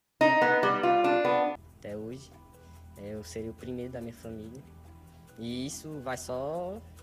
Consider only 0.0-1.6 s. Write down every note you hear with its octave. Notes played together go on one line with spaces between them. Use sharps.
D#4
B3
G3
F4
D4
B3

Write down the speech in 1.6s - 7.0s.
até hoje. É, eu seria o primeiro da minha família. E isso vai só